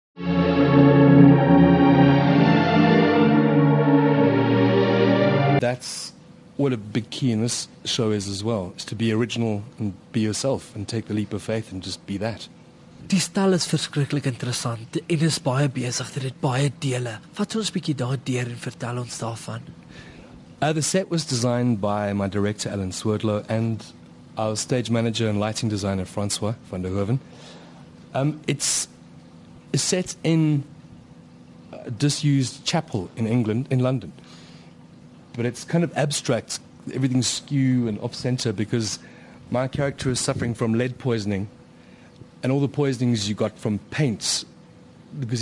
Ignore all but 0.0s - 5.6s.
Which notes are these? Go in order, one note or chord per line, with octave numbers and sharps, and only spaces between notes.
E2 C#3 F3 C#4 A4 C#5
E2 C#3 F3 C#4 G5 A#5
G2 E3 A3 D4 F5 A5
A#4 D5
D3 A3 C#4 A#4
A4
A#2 G3 C#4 A#4
A#4 D5
C#3 G3 D4 D5 F5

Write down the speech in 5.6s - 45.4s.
that's what a big key in this show is as well, is to be original and be yourself and take the leap of faith and just be that. Die stel is verskriklik interessant en is baie besig dit het baie dele. Vat ons bietjie daardeur en vertel ons daarvan. Uh, the set was designed by my director Alan Swerdlow and our stage manager and lighting designer Francois van der Hoeven. Um, it's set in a disused chapel in England, in London. But it's kind of abstract. Everything's skew and off center because my character is suffering from lead poisoning and all the poisonings you got from paints because